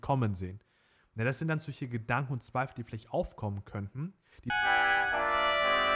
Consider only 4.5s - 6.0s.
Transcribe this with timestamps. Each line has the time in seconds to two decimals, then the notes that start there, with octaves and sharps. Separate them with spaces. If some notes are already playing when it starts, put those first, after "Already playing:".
Already playing: F#5 G#5
4.63 G3 B3 E4 G4
5.12 A#3 D4 F4 D5 E5
5.61 G#3 C4 D#4 F#4